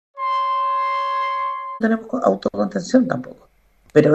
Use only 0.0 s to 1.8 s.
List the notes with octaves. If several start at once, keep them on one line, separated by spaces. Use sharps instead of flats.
C#5 C6